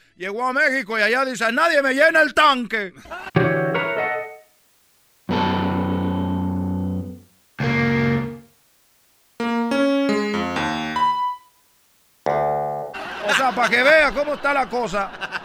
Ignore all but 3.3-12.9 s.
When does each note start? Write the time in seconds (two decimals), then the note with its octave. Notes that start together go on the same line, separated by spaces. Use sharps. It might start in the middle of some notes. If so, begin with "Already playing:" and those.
3.36 D3 E3 F#4 G4 C#5
3.74 A#4 B4 C#5 E5 A#5
3.97 A4 D#5 F#5
5.29 F#2 B3 A4
7.60 C#2 A#3
9.40 A#3
9.71 C#4
10.09 G#3
10.34 F2
10.56 D#2
10.96 B5
12.26 D2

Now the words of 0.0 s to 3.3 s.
Llegó a México y allá dice, nadie me llena el tanque.